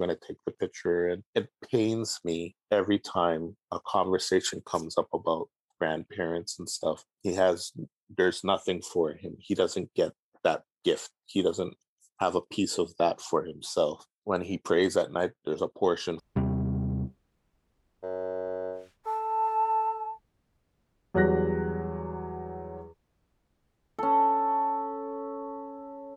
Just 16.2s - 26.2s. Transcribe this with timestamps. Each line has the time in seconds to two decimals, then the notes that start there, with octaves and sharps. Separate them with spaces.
16.36 D#2 C3 G3
18.02 F#2
19.06 A4 A5
21.14 E2 F#3 G3 F#6 A#6
23.99 C#4 A4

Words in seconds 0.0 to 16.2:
going to take the picture and it pains me every time a conversation comes up about grandparents and stuff. He has there's nothing for him. He doesn't get that gift. He doesn't have a piece of that for himself when he prays at night, there's a portion